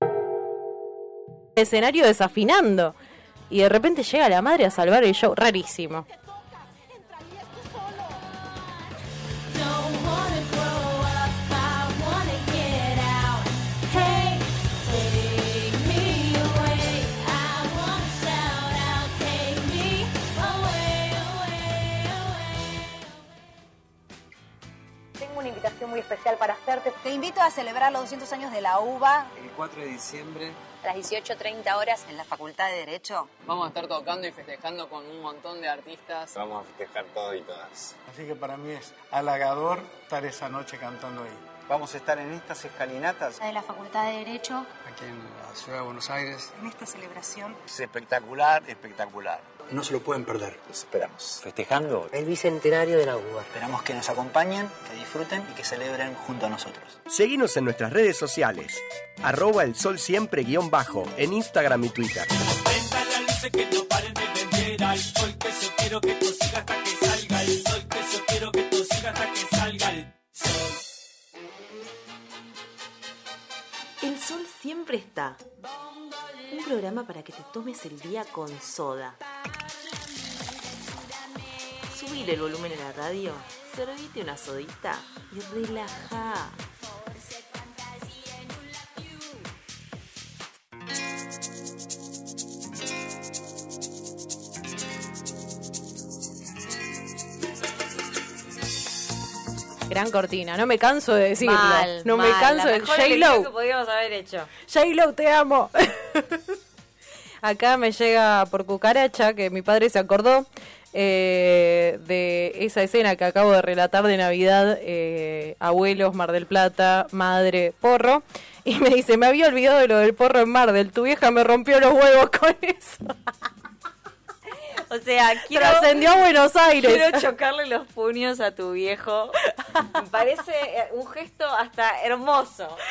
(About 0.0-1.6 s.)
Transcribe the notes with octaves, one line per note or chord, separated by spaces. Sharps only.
F#4 G#4 A#4 E5 G5